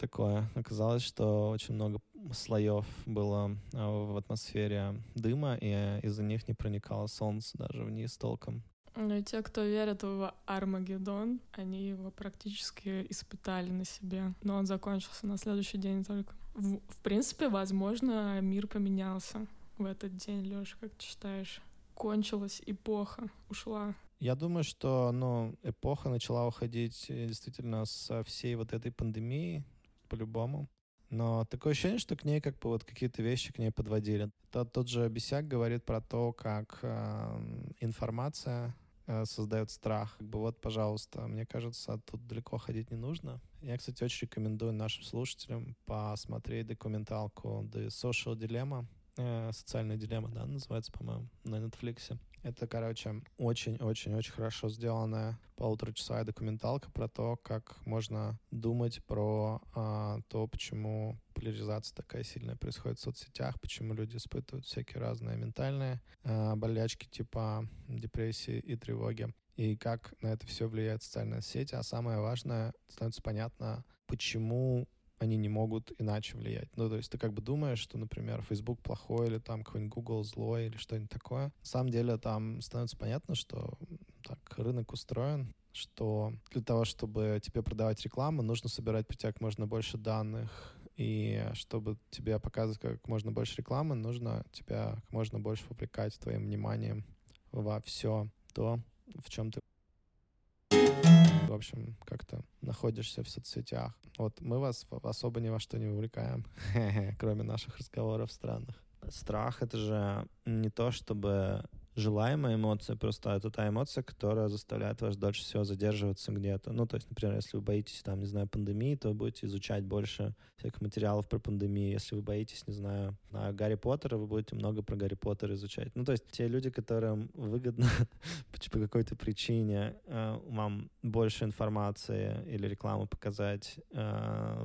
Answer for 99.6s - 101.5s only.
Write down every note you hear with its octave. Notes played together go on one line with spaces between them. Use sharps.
B3 C4 D#4 G#4
C#3
E3 F3 E5
G2 D#3